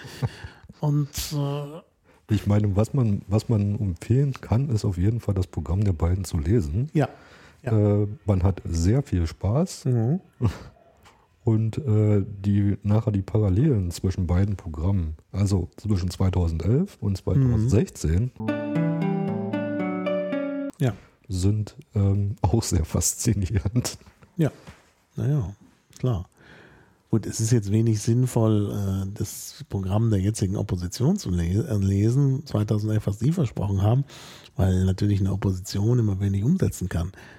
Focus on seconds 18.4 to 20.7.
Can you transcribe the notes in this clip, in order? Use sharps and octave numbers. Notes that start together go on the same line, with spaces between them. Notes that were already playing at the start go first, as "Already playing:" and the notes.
Already playing: A2
D4
E3
G3
A2
D4
F#3
D5
C#4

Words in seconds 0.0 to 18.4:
Und äh, ich meine, was man, was man empfehlen kann, ist auf jeden Fall das Programm der beiden zu lesen. Ja. ja. Äh, man hat sehr viel Spaß. Mhm. Und äh, die nachher die Parallelen zwischen beiden Programmen, also zwischen 2011 und 2016, mhm.